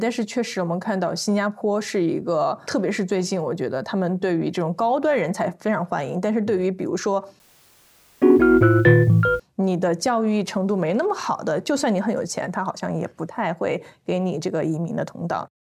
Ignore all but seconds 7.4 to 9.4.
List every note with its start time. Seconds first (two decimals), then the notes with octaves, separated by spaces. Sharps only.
8.22 B3 C#4 D4 F4 F#4 G#4
8.39 A1 B3 E4 F#4 F6
8.61 A2 E4 F4 C5 E6 F#6
8.85 A#2 D#3 F4 B4 A6
9.07 A2 E3
9.23 G#1 B4 F6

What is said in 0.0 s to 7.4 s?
但是确实，我们看到新加坡是一个，特别是最近，我觉得他们对于这种高端人才非常欢迎。但是对于比如说